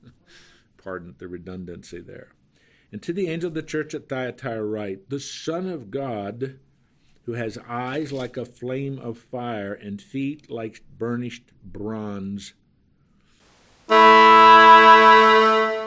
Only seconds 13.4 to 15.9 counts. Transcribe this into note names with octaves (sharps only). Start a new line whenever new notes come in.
A3 E4